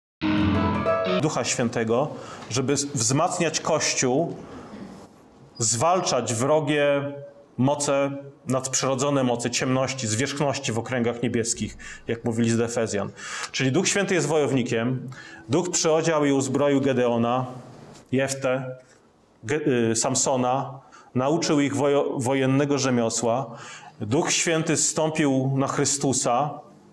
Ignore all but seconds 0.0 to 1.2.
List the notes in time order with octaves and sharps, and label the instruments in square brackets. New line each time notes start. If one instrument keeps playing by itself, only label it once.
[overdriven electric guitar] E2 G#2 [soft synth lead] D#4
[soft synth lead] F#2 [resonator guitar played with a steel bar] A#3 D4
[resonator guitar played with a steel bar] B3 E4 A4
[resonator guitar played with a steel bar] C#3 C#5 D5 [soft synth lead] D6
[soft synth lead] A#4 [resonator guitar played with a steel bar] C#5 E5
[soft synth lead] F#3 [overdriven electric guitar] C#5 D#5